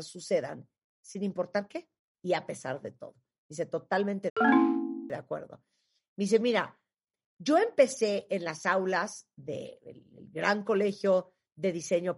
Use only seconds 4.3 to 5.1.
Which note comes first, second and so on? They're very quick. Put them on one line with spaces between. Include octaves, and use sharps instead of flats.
A4 A#3 C#4 C4 E4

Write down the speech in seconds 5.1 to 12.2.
de acuerdo. Dice, mira, yo empecé en las aulas del gran colegio de diseño